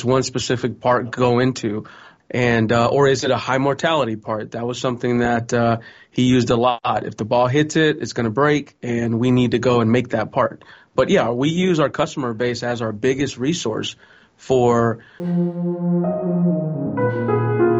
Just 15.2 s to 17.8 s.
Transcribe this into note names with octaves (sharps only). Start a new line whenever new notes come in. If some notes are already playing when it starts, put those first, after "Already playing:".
Already playing: F3
F#3 D#5
F#3
F3
D#3
C#3
G#2
A#2 B4
G#4
F4